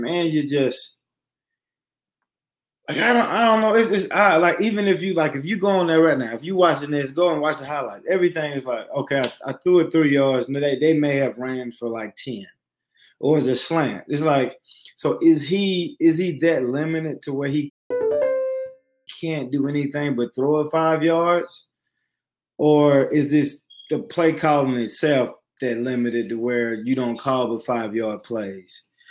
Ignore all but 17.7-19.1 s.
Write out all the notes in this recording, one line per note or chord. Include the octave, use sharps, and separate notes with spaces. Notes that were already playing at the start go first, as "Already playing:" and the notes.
B4
A4
D5
C5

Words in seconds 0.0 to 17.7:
man, you just like I don't, I don't know. It's, it's I, like even if you like if you go on there right now, if you watching this, go and watch the highlights. Everything is like okay, I, I threw it three yards, and they they may have ran for like ten, or is it slant? It's like so is he is he that limited to where he